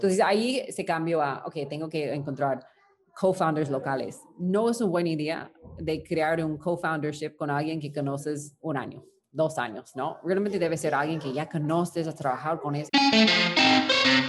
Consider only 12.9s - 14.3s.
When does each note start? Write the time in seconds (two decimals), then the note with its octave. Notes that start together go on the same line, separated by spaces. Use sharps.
12.94 C#4 G#5
13.13 A3
13.27 F3
13.57 C4 D#4
13.90 C5 C#5
14.05 C3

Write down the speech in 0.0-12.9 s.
Entonces ahí se cambió a, ok, tengo que encontrar co-founders locales. No es una buena idea de crear un co-foundership con alguien que conoces un año, dos años, ¿no? Realmente debe ser alguien que ya conoces a trabajar con ellos.